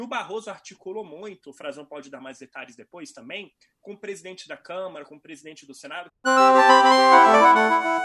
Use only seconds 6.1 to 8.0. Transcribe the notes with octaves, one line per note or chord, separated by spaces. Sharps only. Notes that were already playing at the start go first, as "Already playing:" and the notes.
C4 F#6
G4 E6
G4 A5
C4 B5
C4 B5
C6
G4
E4 F#5
A3 E5
D5
E4 F#5
A3 F#5
E4
E4